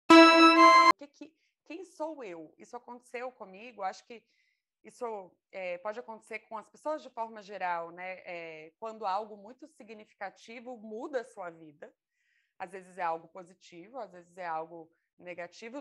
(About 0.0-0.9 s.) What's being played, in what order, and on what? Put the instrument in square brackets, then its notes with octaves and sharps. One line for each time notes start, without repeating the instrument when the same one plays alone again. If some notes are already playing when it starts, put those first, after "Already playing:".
[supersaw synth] E4 [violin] E6
[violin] C6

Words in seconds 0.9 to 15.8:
Que que, quem sou eu? Isso aconteceu comigo, acho que isso é, pode acontecer com as pessoas de forma geral, né? É, quando algo muito significativo muda a sua vida. Às vezes é algo positivo, às vezes é algo negativo.